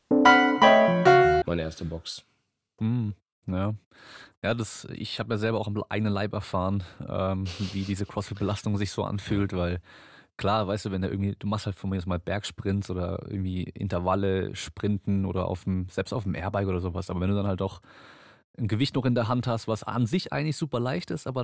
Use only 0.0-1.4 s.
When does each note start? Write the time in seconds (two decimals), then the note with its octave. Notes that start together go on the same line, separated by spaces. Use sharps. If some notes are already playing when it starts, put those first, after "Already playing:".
0.11 C4 D4 A4
0.25 F#5 B5 F6
0.62 A3 C#5 D#5 E5 G5 B5
0.88 F3
1.05 C#3 F#4 F5 C#6
1.24 D#2